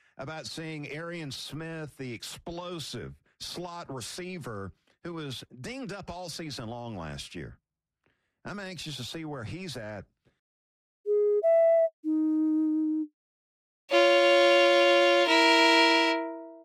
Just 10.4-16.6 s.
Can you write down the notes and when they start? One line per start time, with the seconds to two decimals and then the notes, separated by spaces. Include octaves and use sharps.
11.06 G#4
11.43 E5
12.04 D#4
13.91 F4 C#5
15.27 E4 A#4